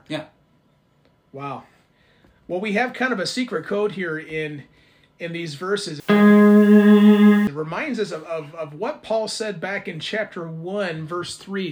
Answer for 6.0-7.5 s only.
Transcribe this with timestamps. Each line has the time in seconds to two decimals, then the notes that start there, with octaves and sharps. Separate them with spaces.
6.10 G#3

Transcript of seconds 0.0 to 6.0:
Yeah. Wow. Well, we have kind of a secret code here in in these verses.